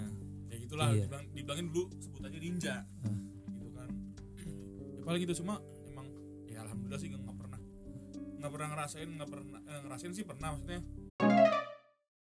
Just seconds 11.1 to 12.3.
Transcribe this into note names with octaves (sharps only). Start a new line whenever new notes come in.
B2 G#3 C#4 C#5
F5
E5
D#5
D5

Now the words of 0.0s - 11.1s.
Nah, kayak gitulah Iya. dibilang, dibilangin dulu sebutannya ninja. Gitu kan. Ya paling gitu cuma emang ya alhamdulillah sih nggak pernah. Nggak pernah ngerasain nggak pernah eh, ngerasain sih pernah maksudnya